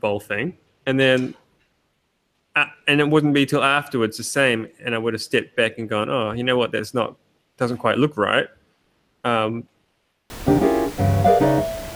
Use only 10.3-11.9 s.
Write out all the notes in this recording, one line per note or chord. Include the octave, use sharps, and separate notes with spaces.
D2 C3 D#3 D4 G4
C#4 E4 F4 G4 G#4 A#4
D2 G2 C#3 E3
G#4 A#4 B4 D5 E5 F5
C#3 D#4 E4 B4 D5 E5
E5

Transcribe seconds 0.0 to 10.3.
bowl thing, and then, and it wouldn't be till afterwards the same, and I would have stepped back and gone, oh, you know what, that's not doesn't quite look right. Um,